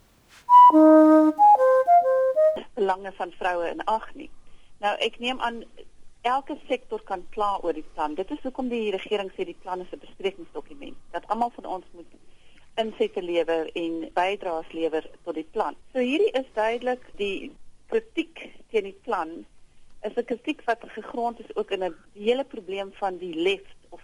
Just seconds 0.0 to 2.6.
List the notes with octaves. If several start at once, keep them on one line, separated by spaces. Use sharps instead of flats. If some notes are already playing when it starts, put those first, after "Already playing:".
B5
D#4
G#5
C5
F5
C5
D#5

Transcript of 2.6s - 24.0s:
belange van vroue in ag nie. Nou ek neem aan elke sektor kan kla oor die plan. Dit is hoekom die regering sê die plan is 'n besprekingsdokument dat almal van ons moet insette lewer en bydraes lewer tot die plan. So hierdie is duidelik die kritiek teen die plan is 'n kritiek wat gegrond is ook in 'n hele probleem van die left of